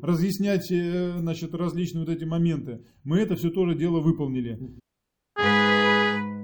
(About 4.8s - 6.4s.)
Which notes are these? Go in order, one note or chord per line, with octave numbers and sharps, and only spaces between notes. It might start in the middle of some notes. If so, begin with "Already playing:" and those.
G#2 G#4 B4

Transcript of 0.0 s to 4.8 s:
разъяснять значит, различные вот эти моменты. Мы это все тоже дело выполнили.